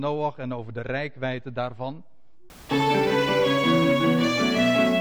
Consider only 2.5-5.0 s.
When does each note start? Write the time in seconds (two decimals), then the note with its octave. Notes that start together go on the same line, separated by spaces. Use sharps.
2.71 C#3 A4
2.90 G3 D4
3.09 C#3 B4
3.28 G3 D4
3.45 C#3 C#5
3.63 E3 B3
3.82 C#3
4.00 E3 B3
4.19 B2 D5
4.37 F#3 A3 C#4
4.55 B2 E5
4.74 F#3 A3 C#4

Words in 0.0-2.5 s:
Noach en over de rijkwijde daarvan.